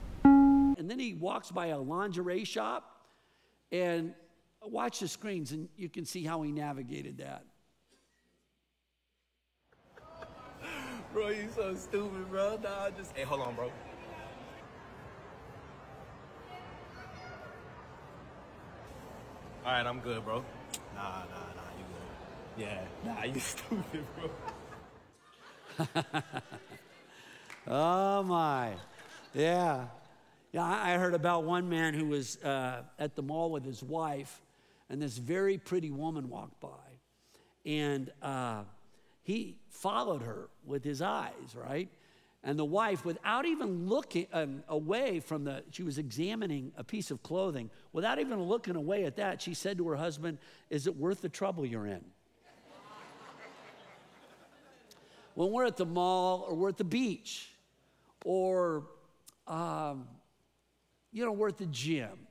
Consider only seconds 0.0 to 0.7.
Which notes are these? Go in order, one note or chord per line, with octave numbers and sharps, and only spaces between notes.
C#4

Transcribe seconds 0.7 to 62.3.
and then he walks by a lingerie shop. And watch the screens, and you can see how he navigated that. Bro, you so stupid, bro. Nah, just hey, hold on, bro. All right, I'm good, bro. Nah, nah, nah, you good. Yeah, nah, you stupid, bro. oh my, yeah, yeah. I heard about one man who was uh, at the mall with his wife, and this very pretty woman walked by, and uh, he followed her with his eyes, right? And the wife, without even looking um, away from the, she was examining a piece of clothing, without even looking away at that, she said to her husband, Is it worth the trouble you're in? when we're at the mall or we're at the beach or, um, you know, we're at the gym,